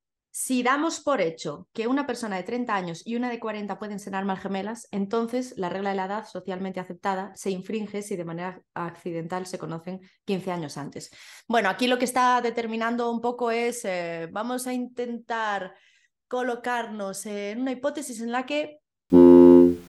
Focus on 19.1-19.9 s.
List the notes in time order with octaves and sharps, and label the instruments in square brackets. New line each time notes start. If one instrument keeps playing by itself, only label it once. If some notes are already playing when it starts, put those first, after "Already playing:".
[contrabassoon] F2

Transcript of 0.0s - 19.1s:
si damos por hecho que una persona de 30 años y una de 40 pueden ser almas gemelas, entonces la regla de la edad socialmente aceptada se infringe si de manera accidental se conocen 15 años antes. Bueno, aquí lo que está determinando un poco es, eh, vamos a intentar colocarnos en una hipótesis en la que